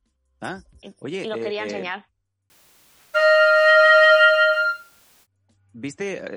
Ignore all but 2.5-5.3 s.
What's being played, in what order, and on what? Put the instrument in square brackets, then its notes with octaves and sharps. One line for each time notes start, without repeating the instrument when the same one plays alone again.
[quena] D#5 [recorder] F6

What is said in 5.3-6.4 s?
¿viste?